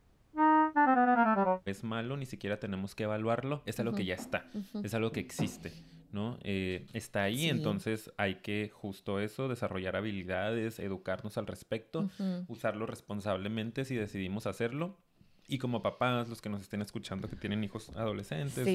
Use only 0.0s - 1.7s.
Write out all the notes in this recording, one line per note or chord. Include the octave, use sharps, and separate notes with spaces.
D#4
D4
C4
B3
B3
A#3
A3
G3
F#3